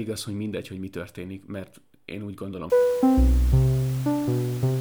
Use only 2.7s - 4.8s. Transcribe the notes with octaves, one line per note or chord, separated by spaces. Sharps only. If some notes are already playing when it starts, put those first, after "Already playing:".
B4
C4
B1
C3
D4
B2
C3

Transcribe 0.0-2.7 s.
igaz, hogy mindegy, hogy mi történik, mert én úgy gondolom,